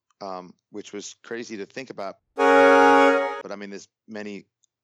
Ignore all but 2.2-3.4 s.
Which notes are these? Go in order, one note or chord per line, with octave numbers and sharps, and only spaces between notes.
C#4 G#4 A#4 C#5 F#5 G#5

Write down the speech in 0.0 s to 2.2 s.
um, which was crazy to think about.